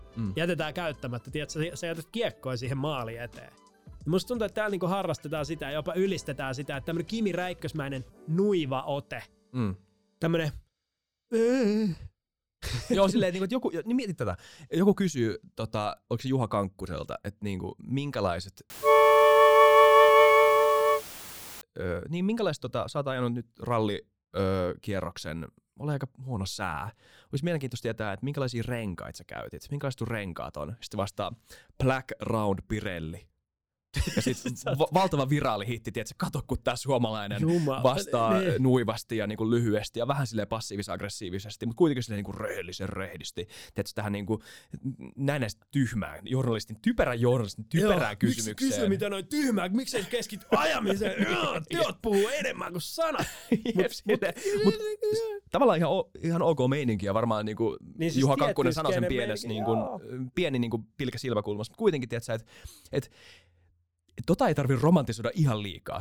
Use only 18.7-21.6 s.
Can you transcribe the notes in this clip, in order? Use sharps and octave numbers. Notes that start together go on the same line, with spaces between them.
A4 D5 C#6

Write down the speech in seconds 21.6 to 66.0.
ö, niin minkälaiset, tota, sä oot ajanut nyt rallikierroksen, ole aika huono sää. Olisi mielenkiintoista tietää, että minkälaisia renkaita sä käytit, minkälaiset renkaat on. Sitten vastaa Black Round Pirelli. Ja sitten va- valtava viraali hitti, tiedätkö, kato kun tämä suomalainen Jumala. vastaa Niin. nuivasti ja niin kuin lyhyesti ja vähän silleen passiivis-aggressiivisesti, mutta kuitenkin silleen niin kuin rehellisen rehdisti. Tiedätkö, tähän niin kuin näistä tyhmään journalistin, typerän journalistin typerään Joo, kysymykseen. Miksi kysy mitä noin tyhmää, miksei se keskity ajamiseen? Joo, Teot puhuu enemmän kuin sanat. Jep, silleen. Mut tavallaan ihan, o, ihan ok meininki ja varmaan niin kuin Niin siis siis Juha Kakkonen tietty sanoi sen pienessä, niin kuin, joo. pieni niin kuin pilkä silmäkulmassa, mutta kuitenkin tiedätkö, että et, et, tota ei tarvitse romantisoida ihan liikaa.